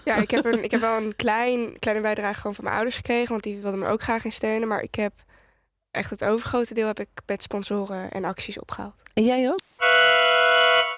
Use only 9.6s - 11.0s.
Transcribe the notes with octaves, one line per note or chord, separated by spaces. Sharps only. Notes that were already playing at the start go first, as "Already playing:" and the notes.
B4 E5 F5 C#6 F#6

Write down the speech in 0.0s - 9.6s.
Ja, ik heb, een, ik heb wel een klein, kleine bijdrage gewoon van mijn ouders gekregen. Want die wilden me ook graag in steunen. Maar ik heb echt het overgrote deel heb ik met sponsoren en acties opgehaald. En jij ook?